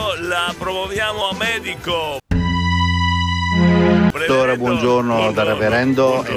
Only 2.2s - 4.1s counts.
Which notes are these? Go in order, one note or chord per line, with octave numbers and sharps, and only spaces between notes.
F2 B5
F3 G#3